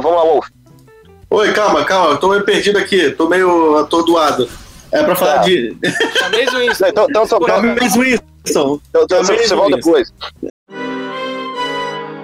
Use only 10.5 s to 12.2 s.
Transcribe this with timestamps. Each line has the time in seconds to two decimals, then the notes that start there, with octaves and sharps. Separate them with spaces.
10.72 D#3 G3 C4 B4 B5
11.13 C5 C6
11.55 D#3 G#3 C#4 B4 B5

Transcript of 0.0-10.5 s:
Vamos lá, Wolf. Oi, calma, calma, eu tô meio perdido aqui, tô meio atordoado. É pra falar Tá. de. James Winston. Então, então, então, então, James Winston. então, então, James você volta depois.